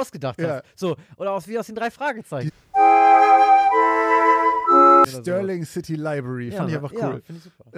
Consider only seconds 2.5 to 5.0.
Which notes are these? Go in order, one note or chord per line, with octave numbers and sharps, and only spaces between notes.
E4 G#4 C5 G5
E4 A4 C5 B5
C#4 F4 G#4 E6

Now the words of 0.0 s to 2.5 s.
ausgedacht Ja. hast. So, oder aus, wie aus den drei Fragezeichen.